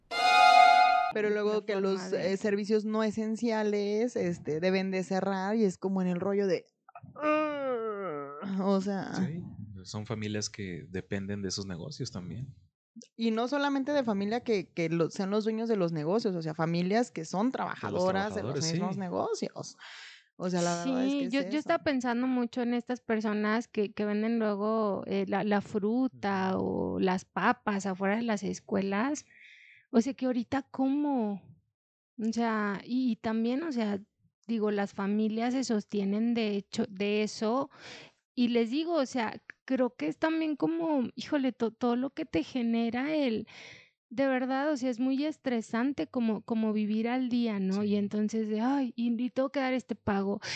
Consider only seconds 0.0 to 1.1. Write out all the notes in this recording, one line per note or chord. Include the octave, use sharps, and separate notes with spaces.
F5 F#5 G#5 D#6 F6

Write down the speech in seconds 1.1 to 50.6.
Pero luego que los de- eh, servicios no esenciales este, deben de cerrar y es como en el rollo de... O sea, Sí, son familias que dependen de esos negocios también. y no solamente de familia que, que lo- sean los dueños de los negocios, o sea, familias que son trabajadoras de los, sí. mismos negocios. O sea, la verdad es Sí, que es yo, yo estaba pensando mucho en estas personas que, que venden luego eh, la, la fruta o las papas afuera de las escuelas. O sea, que ahorita cómo. O sea, y, y también, o sea, digo, las familias se sostienen de hecho de eso. Y les digo, o sea, creo que es también como, híjole, to- todo lo que te genera el, de verdad, o sea, es muy estresante como, como vivir al día, ¿no? Sí. Y entonces de, ay, y, y tengo que dar este pago,